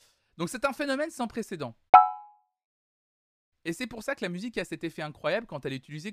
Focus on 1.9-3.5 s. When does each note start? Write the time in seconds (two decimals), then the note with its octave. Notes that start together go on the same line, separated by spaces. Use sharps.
1.94 F#5 G#5 B5 E6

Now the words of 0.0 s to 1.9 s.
Donc c'est un phénomène sans précédent.